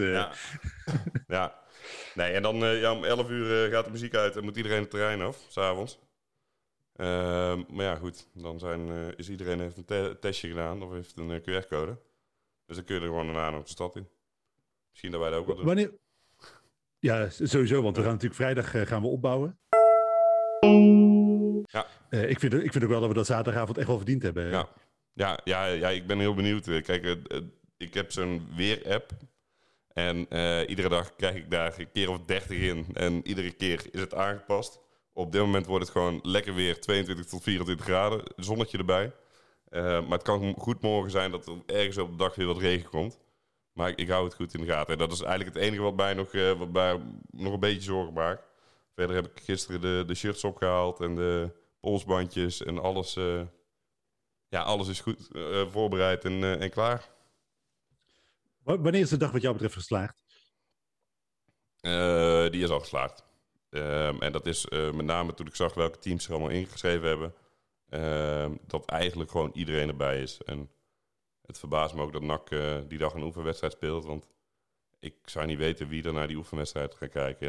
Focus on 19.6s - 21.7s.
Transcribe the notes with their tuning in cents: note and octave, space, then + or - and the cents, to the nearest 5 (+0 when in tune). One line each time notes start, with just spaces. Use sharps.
A4 +0 E5 +30
G#3 +0 F4 +25 G#4 +30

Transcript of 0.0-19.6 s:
eh. Ja. ja. Nee, en dan eh, ja, om 11 uur gaat de muziek uit en moet iedereen het terrein af, s'avonds. Ehm maar ja, goed. Dan zijn, is iedereen heeft een te- testje gedaan of heeft een QR-code. Dus dan kun je er gewoon een aan op de stad in. Misschien dat wij dat ook wel doen. Wanneer... Ja, sowieso, want we gaan natuurlijk vrijdag gaan we opbouwen.